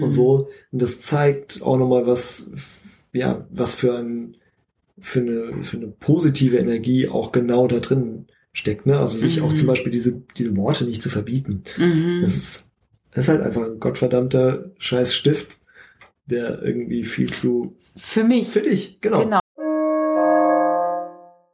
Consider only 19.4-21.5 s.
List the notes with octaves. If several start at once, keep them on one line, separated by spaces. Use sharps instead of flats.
D#4 C#5
F3